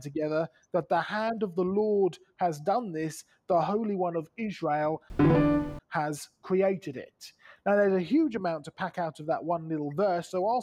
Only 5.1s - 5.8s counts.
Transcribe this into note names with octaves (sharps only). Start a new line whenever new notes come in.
D3
E3
B3
D4